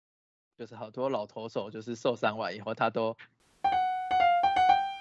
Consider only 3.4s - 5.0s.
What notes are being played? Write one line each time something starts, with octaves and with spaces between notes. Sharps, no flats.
G5
F#5
F#5
F5
G5
F#5
G5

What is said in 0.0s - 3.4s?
就是好多老投手就是受伤完以后，他都